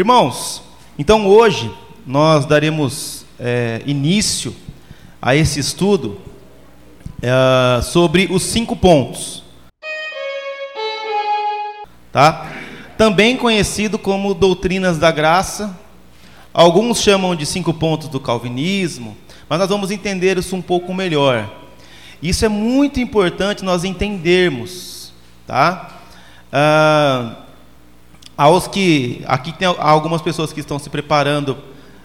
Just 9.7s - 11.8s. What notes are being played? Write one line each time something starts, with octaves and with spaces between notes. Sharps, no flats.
D#5
C#5
A4
G#4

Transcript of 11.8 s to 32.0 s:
tá? Também conhecido como doutrinas da graça. Alguns chamam de cinco pontos do calvinismo, mas nós vamos entender isso um pouco melhor. Isso é muito importante nós entendermos, tá? Ah, aos que aqui tem algumas pessoas que estão se preparando